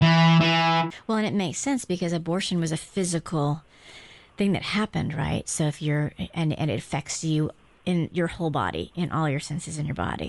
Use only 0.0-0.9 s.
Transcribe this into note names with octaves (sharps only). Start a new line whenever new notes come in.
E3
E3